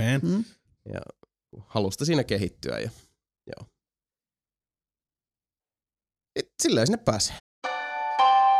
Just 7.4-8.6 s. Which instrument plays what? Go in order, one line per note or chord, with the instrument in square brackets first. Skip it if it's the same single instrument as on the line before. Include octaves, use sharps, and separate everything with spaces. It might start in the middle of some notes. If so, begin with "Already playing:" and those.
[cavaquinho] D5 F#5 A5
D5 G5 C6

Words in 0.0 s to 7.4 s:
Man. Ja halusta siinä kehittyä. Ja, joo. Et Sillä sinne pääsee.